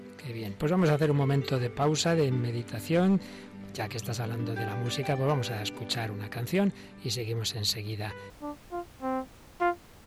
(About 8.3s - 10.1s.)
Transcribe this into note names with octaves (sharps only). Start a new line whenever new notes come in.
D4
F4
C4
F4